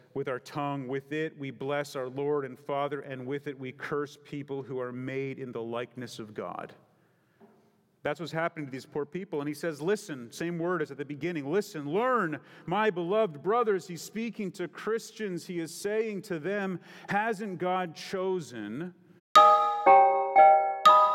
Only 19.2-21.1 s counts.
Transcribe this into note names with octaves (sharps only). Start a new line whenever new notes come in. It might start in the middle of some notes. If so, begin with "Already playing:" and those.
A#4 D#5 G#5 D#6
G4 C#5 G5 A#5
B4 D#5 G5
B4 D#5 G#5 B5 D#6